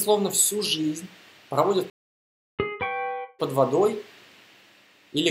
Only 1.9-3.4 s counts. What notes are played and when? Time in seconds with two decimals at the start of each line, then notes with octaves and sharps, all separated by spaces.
2.60 G#4
2.81 B4 G5 C#6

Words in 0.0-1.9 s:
словно всю жизнь проводят